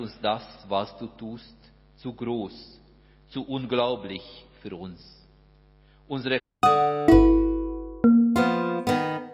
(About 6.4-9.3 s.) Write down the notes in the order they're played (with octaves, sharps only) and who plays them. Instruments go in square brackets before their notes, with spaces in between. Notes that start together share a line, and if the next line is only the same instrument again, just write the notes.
[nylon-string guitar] D3 F#5 [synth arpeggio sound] D#6
[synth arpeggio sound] G1 E4 [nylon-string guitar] F#4 B4
[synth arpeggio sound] A#3
[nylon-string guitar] F3 B3 F4
D#3 B3